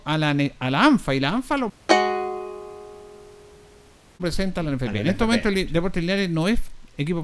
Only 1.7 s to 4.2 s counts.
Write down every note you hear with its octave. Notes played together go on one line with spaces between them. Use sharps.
G#3 F#4 F#5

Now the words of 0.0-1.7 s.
a la, a la ANFA y la ANFA lo